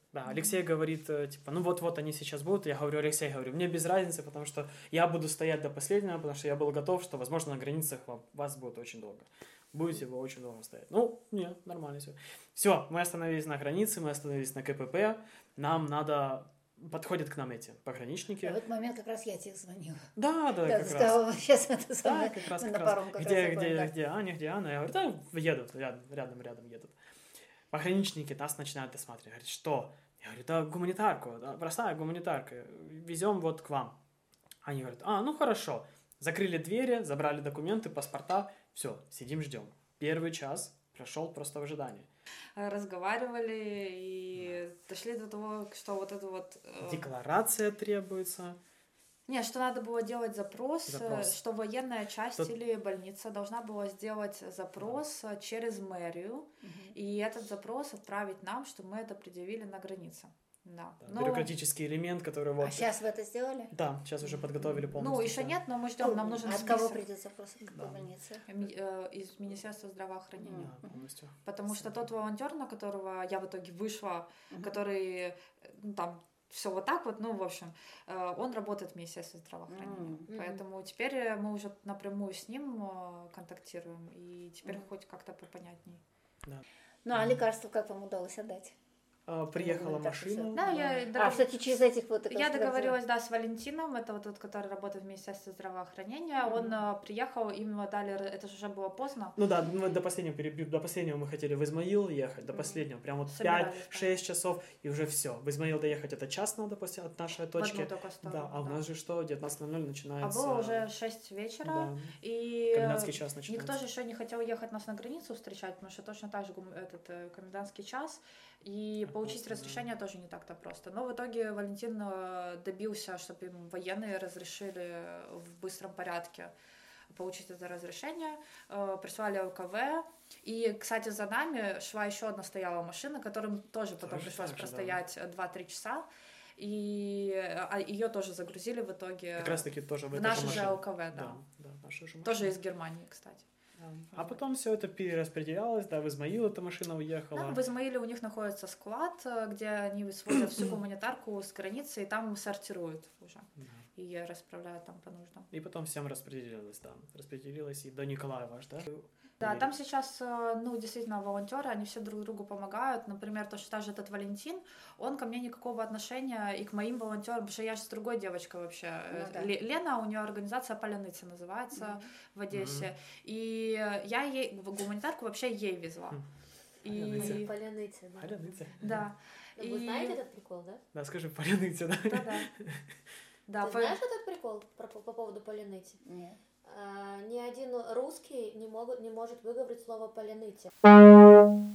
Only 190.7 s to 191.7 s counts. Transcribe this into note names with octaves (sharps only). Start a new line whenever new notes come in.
G#3